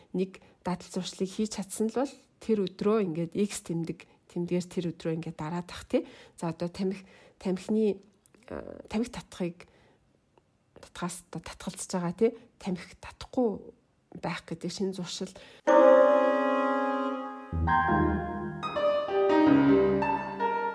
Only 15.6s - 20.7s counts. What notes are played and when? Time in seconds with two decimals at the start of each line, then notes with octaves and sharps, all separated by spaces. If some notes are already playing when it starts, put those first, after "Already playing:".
15.67 C4 C#4 E4 G#4 C5 D5 D6
17.53 E2
17.67 G5 A#5 C6 G6 G#6
17.88 D#2 D#3 G3 G#3 F4 G#6
18.63 D#6
18.76 D5
19.08 G4
19.29 D#4
19.46 C#2
19.68 G3
20.02 A5
20.40 A#4